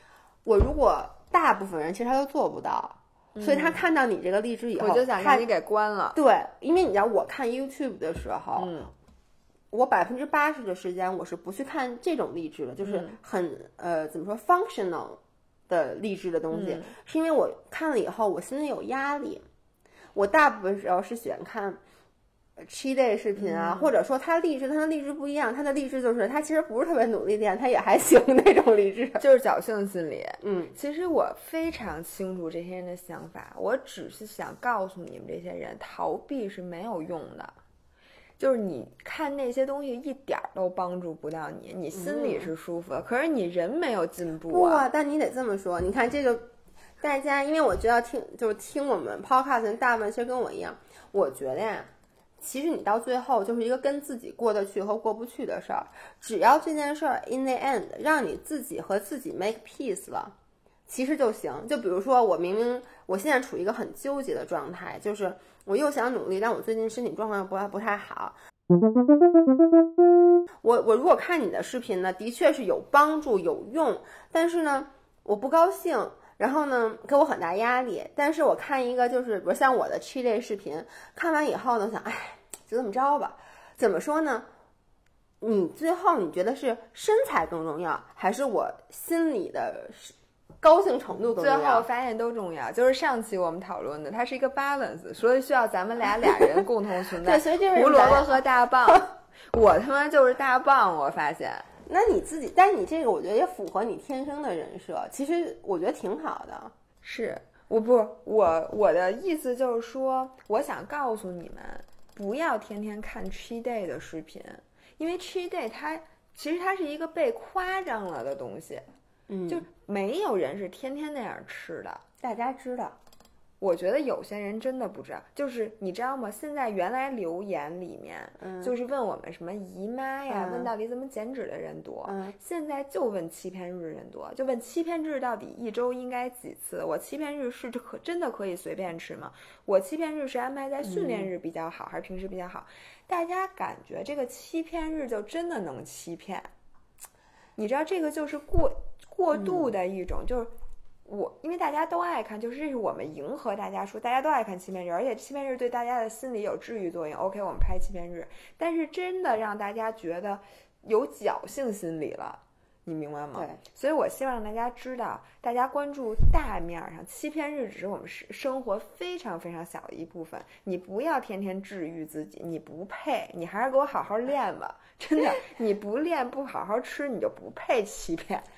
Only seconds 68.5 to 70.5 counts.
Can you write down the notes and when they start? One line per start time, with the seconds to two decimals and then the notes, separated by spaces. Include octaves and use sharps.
68.70 F3
68.82 A3
68.95 B3
69.08 D4
69.21 F4
69.34 E4
69.47 C4
69.59 E4
69.72 E4
69.98 F4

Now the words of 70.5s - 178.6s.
我我如果看你的视频呢，的确是有帮助有用，但是呢我不高兴，然后呢给我很大压力。但是我看一个就是比如像我的 cheat day 视频，看完以后呢想，哎，就这么着吧。怎么说呢？你最后你觉得是身材更重要，还是我心里的高兴程度更重要？最后发现都重要。就是上期我们讨论的，它是一个 balance，所以需要咱们俩俩人 共同存在。对，所以就是胡萝卜和大棒。我他妈就是大棒，我发现。那你自己，但你这个我觉得也符合你天生的人设。其实我觉得挺好的。是，我不，我我的意思就是说，我想告诉你们。不要天天看 cheat day 的视频，因为 cheat day 它 其实它是一个被夸张了的东西，嗯，就没有人是天天那样吃的，大家知道。我觉得有些人真的不知道，就是你知道吗？现在原来留言里面，就是问我们什么姨妈呀，问到底怎么减脂的人多。现在就问欺骗日人多，就问欺骗日到底一周应该几次？我欺骗日是可真的可以随便吃吗？我欺骗日是安排在训练日比较好，还是平时比较好？大家感觉这个欺骗日就真的能欺骗？你知道这个就是过过度的一种，就是。我因为大家都爱看，就是这是我们迎合大家说，大家都爱看欺骗日，而且欺骗日对大家的心理有治愈作用。OK，我们拍欺骗日，但是真的让大家觉得有侥幸心理了。你明白吗？对，所以我希望大家知道，大家关注大面上，欺骗日只是我们生生活非常非常小的一部分。你不要天天治愈自己，你不配，你还是给我好好练吧。真的，你不练不好好吃，你就不配欺骗，